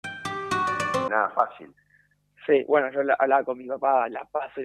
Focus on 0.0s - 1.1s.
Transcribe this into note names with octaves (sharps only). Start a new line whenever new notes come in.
G5
G4
F#4
D5
D5
C4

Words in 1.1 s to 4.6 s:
nada fácil. Sí, bueno, yo la- hablaba con mi papá, la paso y